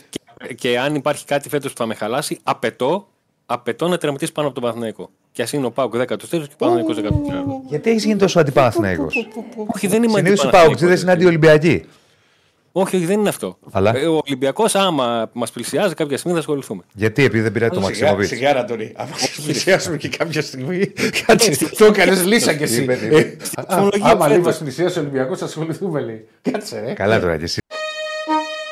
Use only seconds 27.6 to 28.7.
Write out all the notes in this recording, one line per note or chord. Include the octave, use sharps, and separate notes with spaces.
D#5
D#4 D#5